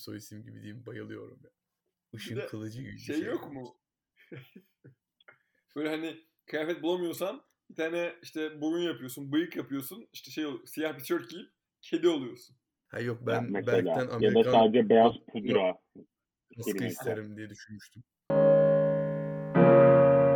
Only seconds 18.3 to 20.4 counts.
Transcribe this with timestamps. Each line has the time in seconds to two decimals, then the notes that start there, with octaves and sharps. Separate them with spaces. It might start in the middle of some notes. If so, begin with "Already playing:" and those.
Already playing: D#3 G#3 C#4
19.54 F2 C#3 F3 A#3 C#4